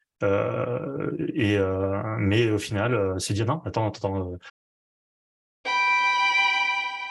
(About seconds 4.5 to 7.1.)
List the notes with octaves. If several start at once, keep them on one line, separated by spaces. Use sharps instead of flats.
G5 B5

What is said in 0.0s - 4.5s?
Euh, et mais au final, c'est dire non. Attends, attends.